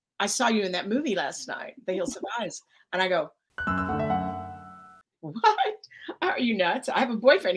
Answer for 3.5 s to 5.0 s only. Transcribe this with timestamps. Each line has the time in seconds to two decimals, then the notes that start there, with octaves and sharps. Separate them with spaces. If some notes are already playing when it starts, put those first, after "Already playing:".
3.58 F#6
3.67 F#2 E6
3.78 E6
3.88 A3 F#5
3.92 D3
3.99 E5
4.09 F#2 F#5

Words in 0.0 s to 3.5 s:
I saw you in that movie last night, The Hills Have Eyes. And I go,